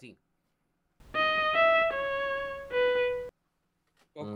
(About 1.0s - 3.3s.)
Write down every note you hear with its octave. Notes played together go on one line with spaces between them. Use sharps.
D#5
E5
C#5
B4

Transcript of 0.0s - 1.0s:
así.